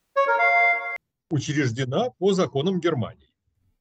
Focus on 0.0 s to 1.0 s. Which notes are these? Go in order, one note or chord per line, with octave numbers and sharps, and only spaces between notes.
C#5
A#4
F5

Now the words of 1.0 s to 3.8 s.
учреждена по законам Германии.